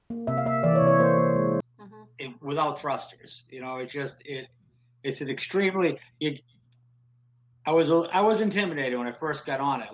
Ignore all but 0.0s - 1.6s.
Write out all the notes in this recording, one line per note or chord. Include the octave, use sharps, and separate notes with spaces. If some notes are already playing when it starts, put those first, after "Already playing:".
A#3
C3 E5
F5
A#3 E5
E3 D5
C#5
C3
C#5
A#3 C5
A#3
G#3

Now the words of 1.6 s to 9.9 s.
hmm without thrusters. You know, it just it it's an extremely. You, I was I was intimidated when I first got on it.